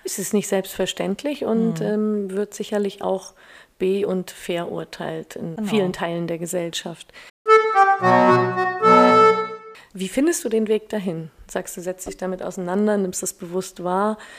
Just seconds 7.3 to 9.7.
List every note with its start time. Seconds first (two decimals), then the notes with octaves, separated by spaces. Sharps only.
7.48 A4
7.75 G4
8.02 B2 F#3 F#4
8.28 F#4
8.55 F#4
8.81 B2 F#3 A4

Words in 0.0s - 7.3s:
Es ist nicht selbstverständlich und mhm. ähm, wird sicherlich auch be- und verurteilt in genau. vielen Teilen der Gesellschaft.